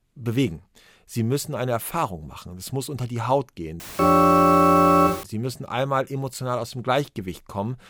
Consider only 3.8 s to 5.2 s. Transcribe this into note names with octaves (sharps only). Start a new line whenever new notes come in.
F2 D4 G4 C#5 C#6 E6